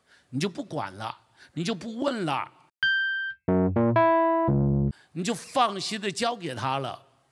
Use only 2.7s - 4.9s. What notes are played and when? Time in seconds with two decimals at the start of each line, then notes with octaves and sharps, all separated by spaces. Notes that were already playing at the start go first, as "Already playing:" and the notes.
2.83 G6
3.48 F#2
3.76 A#2
3.96 E4
4.48 C#2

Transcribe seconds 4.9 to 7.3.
你就放心的交给他了。